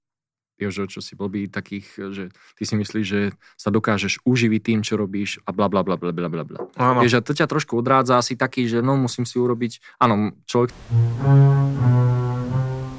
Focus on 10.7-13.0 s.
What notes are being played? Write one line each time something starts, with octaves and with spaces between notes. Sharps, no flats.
A#2
C#3
B2
C3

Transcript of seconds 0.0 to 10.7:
Jožo, čo si blbý takých, že ty si myslíš, že sa dokážeš uživiť tým, čo robíš a bla bla bla bla bla bla. Vieš, a to ťa trošku odrádza asi taký, že no musím si urobiť, áno, človek